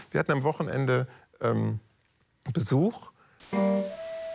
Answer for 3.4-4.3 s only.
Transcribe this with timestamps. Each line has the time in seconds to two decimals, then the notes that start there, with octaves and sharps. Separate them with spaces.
3.52 G3 A#3 D5
3.89 E5